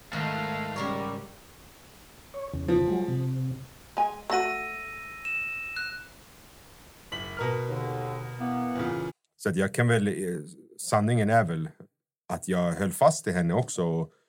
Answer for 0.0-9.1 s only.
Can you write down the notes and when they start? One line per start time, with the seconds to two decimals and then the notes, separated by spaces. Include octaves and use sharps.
0.13 G#2 D#3 A3 F5
0.76 C#3 G3 A#4 C#5
2.34 C#5
2.54 E2 C#3
2.68 F3
2.88 F#3 G#3
3.08 C3
3.97 G#3 G#5
4.30 A3 F#4 E6 A#6 D#7
5.25 E7
5.77 F#6
7.12 F#1 B6 F#7
7.37 B2 A#4 F6
7.69 D#2 D3
8.40 E3 A#3 B3
8.76 E2 A#2 C#3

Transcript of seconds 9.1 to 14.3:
Så att jag kan väl, eh, sanningen är väl att jag höll fast i henne också och,